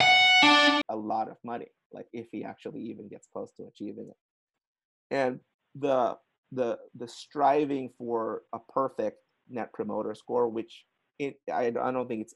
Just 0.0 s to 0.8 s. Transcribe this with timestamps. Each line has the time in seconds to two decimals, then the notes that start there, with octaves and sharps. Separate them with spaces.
0.01 F#5
0.43 D4